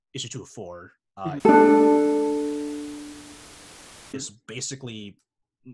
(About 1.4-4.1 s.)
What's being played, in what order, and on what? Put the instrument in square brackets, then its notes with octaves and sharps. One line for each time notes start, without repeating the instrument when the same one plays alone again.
[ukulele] D4 A4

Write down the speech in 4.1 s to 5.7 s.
is basically